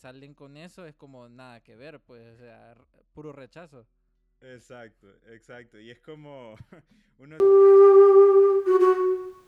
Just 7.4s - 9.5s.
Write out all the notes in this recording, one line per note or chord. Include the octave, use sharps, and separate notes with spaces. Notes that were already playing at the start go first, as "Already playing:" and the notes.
Already playing: G4
F#4
F#4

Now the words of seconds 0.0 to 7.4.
salen con eso, es como nada que ver, pues, o sea, puro rechazo. Exacto, exacto. Y es como, uno